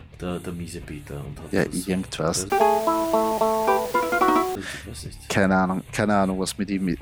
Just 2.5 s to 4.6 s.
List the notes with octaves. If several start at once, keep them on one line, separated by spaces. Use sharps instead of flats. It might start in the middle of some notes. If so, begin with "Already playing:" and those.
G4
A3 G#4
E4
A3
A3
G4 B4
F4 B4
E4
F4
E4 F#4
D#4
E4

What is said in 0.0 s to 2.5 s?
der, der miese Peter. Und hat ja, irgendwas.